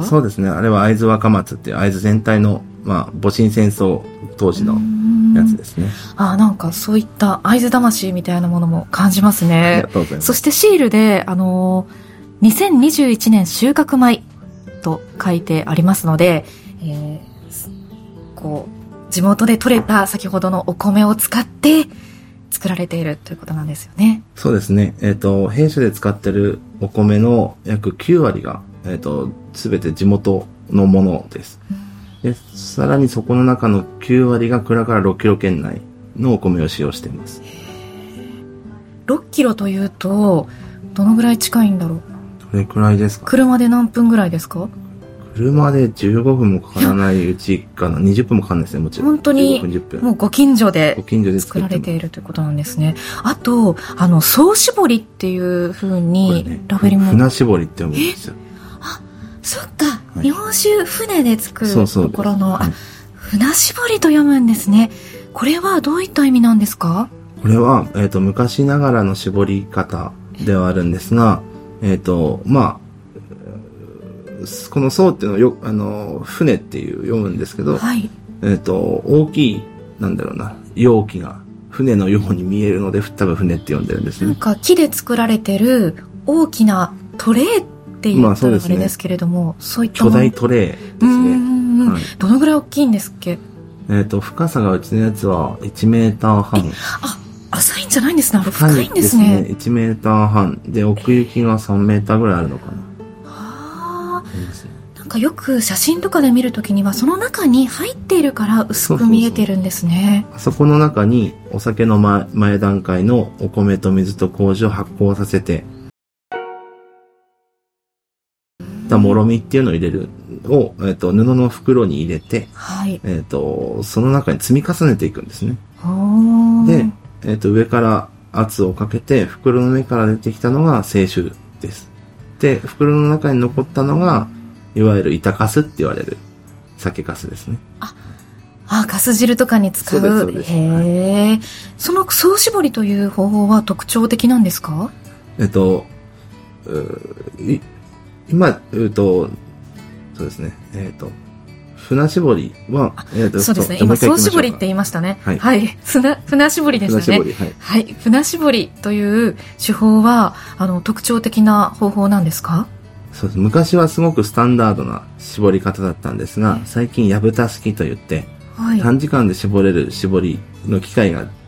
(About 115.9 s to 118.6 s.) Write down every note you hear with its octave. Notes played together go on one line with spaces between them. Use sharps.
F#4 A#4 F#5